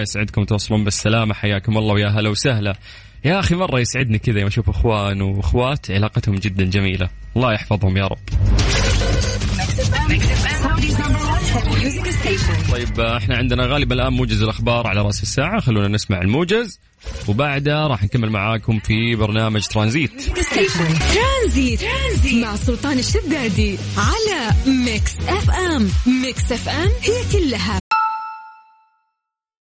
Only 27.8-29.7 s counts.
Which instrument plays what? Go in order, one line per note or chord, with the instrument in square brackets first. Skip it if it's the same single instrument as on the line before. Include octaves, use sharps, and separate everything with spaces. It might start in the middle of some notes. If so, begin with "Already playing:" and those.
[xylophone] A5 E6 F6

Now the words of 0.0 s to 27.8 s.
يسعدكم. توصلون بالسلامة. حياكم الله ويا هلا وسهلا. يا أخي مرة يسعدني كذا يوم أشوف إخوان وإخوات علاقتهم جدا جميلة. الله يحفظهم يا رب. طيب إحنا عندنا غالبا الآن موجز الأخبار على رأس الساعة. خلونا نسمع الموجز. وبعدها راح نكمل معاكم في برنامج ترانزيت. ترانزيت. مع سلطان الشدادي على Mix FM Mix FM هي كلها